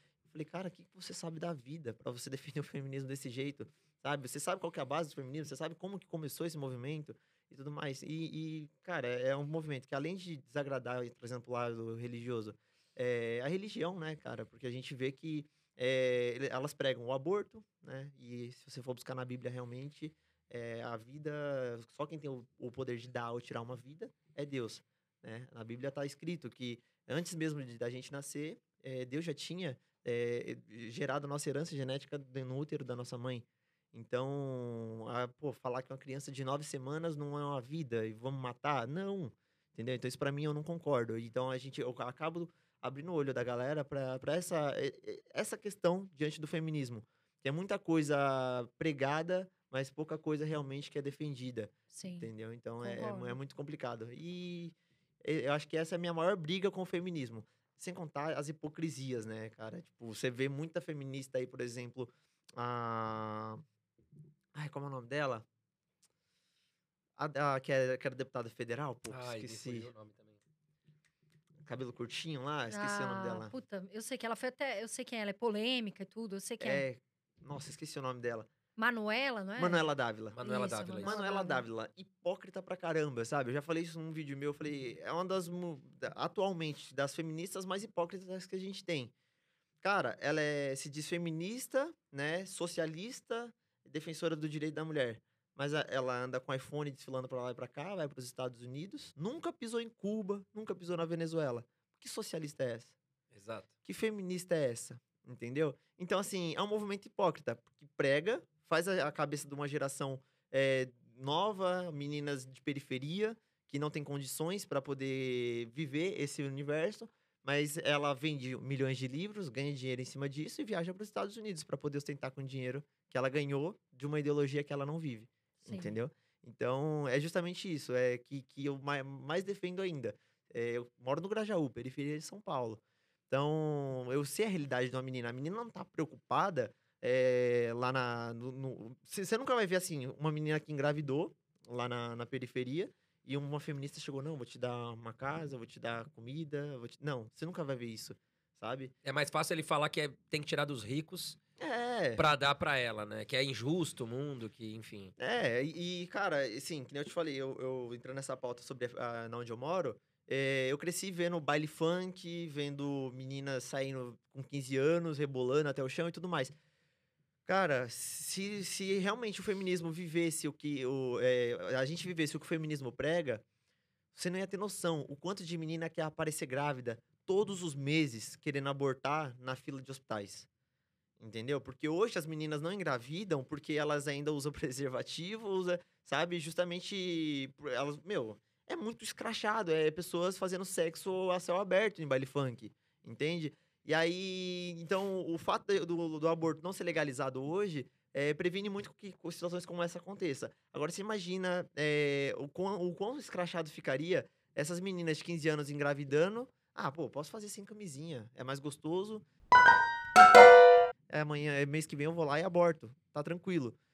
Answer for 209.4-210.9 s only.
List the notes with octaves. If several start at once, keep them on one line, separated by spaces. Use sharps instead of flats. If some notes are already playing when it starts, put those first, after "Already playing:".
B5 F#6
A#5 G6
F#5 E6 F6 G6
B4 D5 F5 A#5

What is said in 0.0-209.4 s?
Eu falei, cara, o que que você sabe da vida pra você defender o feminismo desse jeito? Sabe? Você sabe qual que é a base do feminismo? Você sabe como que começou esse movimento e tudo mais? E, e, cara, é um movimento que além de desagradar, e trazendo pro lado religioso, é a religião, né, cara? Porque a gente vê que é, elas pregam o aborto, né? E se você for buscar na Bíblia realmente, é, a vida, só quem tem o, o poder de dar ou tirar uma vida é Deus, né? Na Bíblia está escrito que antes mesmo de, da gente nascer, é, Deus já tinha é, gerado a nossa herança genética no útero da nossa mãe. Então, pô, falar que uma criança de nove semanas não é uma vida e vamos matar? Não, entendeu? Então, isso pra mim eu não concordo. Então, a gente, eu acabo abrindo o olho da galera pra pra essa, essa questão diante do feminismo. Que é muita coisa pregada, mas pouca coisa realmente que é defendida. Sim. Entendeu? Então é, é é muito complicado. E e- eu acho que essa é a minha maior briga com o feminismo. Sem contar as hipocrisias, né, cara? Tipo, você vê muita feminista aí, por exemplo, a. Ai, como é o nome dela? A, a que, era, que era deputada federal, pô, Ai, esqueci. o nome também. Cabelo curtinho lá, esqueci o nome Ah, dela. Puta, eu sei que ela foi até. Eu sei quem é, ela é polêmica e tudo. Eu sei quem é. É. Nossa, esqueci o nome dela. Manuela, não é? Manuela Dávila. Manuela Isso, Dávila. Manuela Manuela Dávila, hipócrita pra caramba, sabe? Eu já falei isso num vídeo meu, eu falei, é uma das, atualmente, das feministas mais hipócritas que a gente tem. Cara, ela é, se diz feminista, né, socialista, defensora do direito da mulher. Mas ela anda com iPhone desfilando pra lá e pra cá, vai pros Estados Unidos, nunca pisou em Cuba, nunca pisou na Venezuela. Que socialista é essa? Exato. Que feminista é essa? Entendeu? Então, assim, é um movimento hipócrita, que prega, faz a, a cabeça de uma geração é, nova, meninas de periferia, que não tem condições para poder viver esse universo, mas ela vende milhões de livros, ganha dinheiro em cima disso e viaja para os Estados Unidos para poder ostentar com o dinheiro que ela ganhou de uma ideologia que ela não vive. Sim. Entendeu? Então, é justamente isso, é que, que eu mai- mais defendo ainda. É, eu moro no Grajaú, periferia de São Paulo. Então, eu sei a realidade de uma menina. A menina não tá preocupada é, lá na. você nunca vai ver assim, uma menina que engravidou lá na, na periferia e uma feminista chegou, não, vou te dar uma casa, vou te dar comida, vou te... Não, você nunca vai ver isso, sabe? É mais fácil ele falar que é- tem que tirar dos ricos É. pra dar pra ela, né? Que é injusto o mundo, que, enfim. É, e, cara, assim, que nem eu te falei, eu, eu entrando nessa pauta sobre a, a- na onde eu moro, é, eu cresci vendo baile funk, vendo meninas saindo com 15 anos, rebolando até o chão e tudo mais. Cara, se, se realmente o feminismo vivesse o que o, é, a gente vivesse o que o feminismo prega, você não ia ter noção o quanto de menina quer aparecer grávida todos os meses querendo abortar na fila de hospitais. Entendeu? Porque hoje as meninas não engravidam porque elas ainda usam preservativo, usa, sabe? Justamente elas, meu, é muito escrachado, é pessoas fazendo sexo a céu aberto em baile funk, entende? E aí, então, o fato do, do aborto não ser legalizado hoje é, previne muito que situações como essa aconteça. Agora, você imagina é, o, quão, o quão escrachado ficaria essas meninas de 15 anos engravidando. Ah, pô, posso fazer sem camisinha, é mais gostoso,